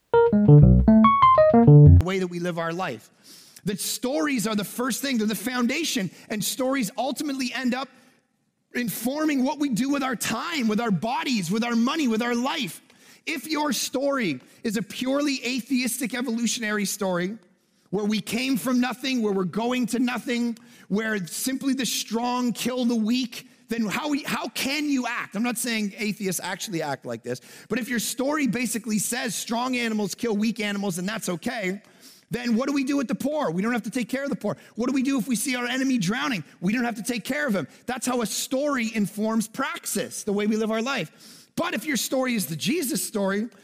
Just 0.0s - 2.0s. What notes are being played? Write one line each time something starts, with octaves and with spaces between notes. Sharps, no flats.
A#4
G#3
D3
B1
A3
C#6
C6
D#5
A#3
D3
F2